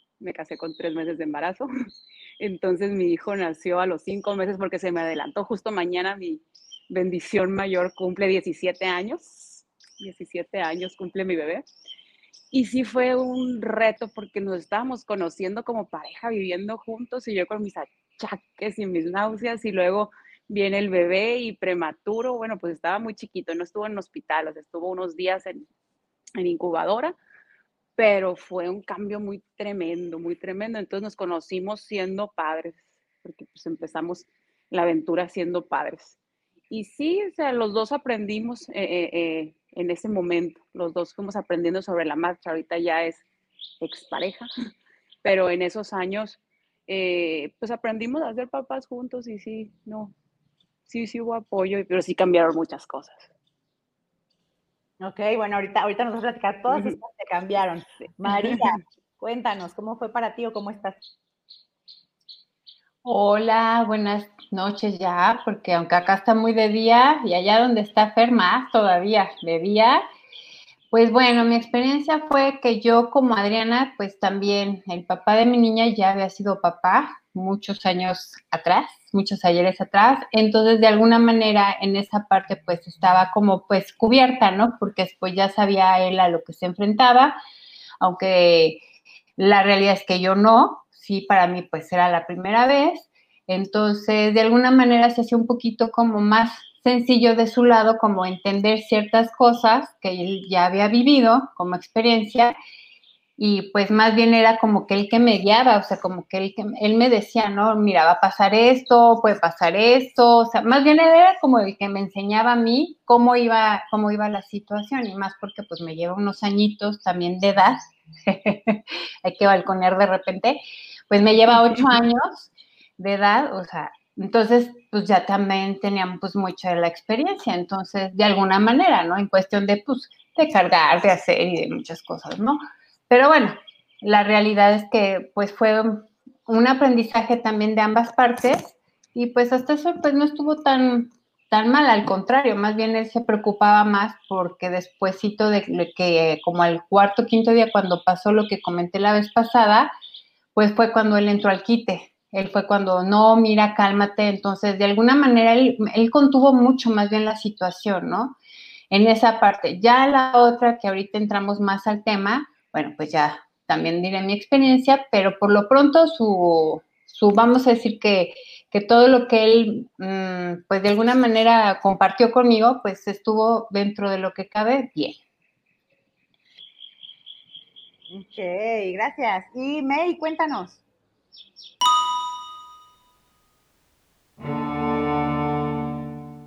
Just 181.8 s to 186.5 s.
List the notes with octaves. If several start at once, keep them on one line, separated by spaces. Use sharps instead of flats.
B5 D#6
D#2 D3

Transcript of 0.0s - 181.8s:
Me casé con tres meses de embarazo. Entonces, mi hijo nació a los cinco meses porque se me adelantó justo mañana mi, bendición mayor cumple 17 años, 17 años cumple mi bebé. Y sí fue un reto porque nos estábamos conociendo como pareja, viviendo juntos y yo con mis achaques y mis náuseas y luego viene el bebé y prematuro, bueno, pues estaba muy chiquito, no estuvo en hospital, estuvo unos días en, en incubadora, pero fue un cambio muy tremendo, muy tremendo. Entonces nos conocimos siendo padres, porque pues empezamos la aventura siendo padres. Y sí, o sea, los dos aprendimos eh, eh, eh, en ese momento, los dos fuimos aprendiendo sobre la marcha, ahorita ya es expareja, pero en esos años, pues aprendimos a ser papás juntos y sí, no, sí, sí hubo apoyo, pero sí cambiaron muchas cosas. Ok, bueno, ahorita, ahorita nos vas a platicar todas estas que cambiaron. María, cuéntanos, ¿cómo fue para ti o cómo estás? Hola, buenas noches ya, porque aunque acá está muy de día y allá donde está Fer más todavía de día, pues bueno, mi experiencia fue que yo como Adriana, pues también el papá de mi niña ya había sido papá muchos años atrás, muchos ayeres atrás, entonces de alguna manera en esa parte pues estaba como pues cubierta, ¿no? Porque después ya sabía él a lo que se enfrentaba, aunque la realidad es que yo no, sí, para mí pues era la primera vez, entonces de alguna manera se hacía un poquito como más sencillo de su lado como entender ciertas cosas que él ya había vivido como experiencia y pues más bien era como que él que me guiaba, o sea, como que él, que él me decía, no, mira, va a pasar esto, puede pasar esto, o sea, más bien era como el que me enseñaba a mí cómo iba, cómo iba la situación y más porque pues me lleva unos añitos también de edad, hay que balconear de repente, pues me lleva ocho años de edad, o sea, entonces, pues ya también teníamos pues mucha la experiencia, entonces, de alguna manera, ¿no? En cuestión de, pues, de cargar, de hacer y de muchas cosas, ¿no? Pero bueno, la realidad es que, pues, fue un aprendizaje también de ambas partes y pues hasta eso, pues, no estuvo tan, tan mal, al contrario, más bien él se preocupaba más porque despuésito de que, como al cuarto, quinto día, cuando pasó lo que comenté la vez pasada, pues fue cuando él entró al quite él fue cuando, no, mira, cálmate. Entonces, de alguna manera, él, contuvo mucho más bien la situación, ¿no? En esa parte. Ya la otra, que ahorita entramos más al tema, bueno, pues ya también diré mi experiencia, pero por lo pronto su, su vamos a decir que, que todo lo que él, mm, pues de alguna manera compartió conmigo, pues estuvo dentro de lo que cabe bien. Ok, gracias. Y May, cuéntanos.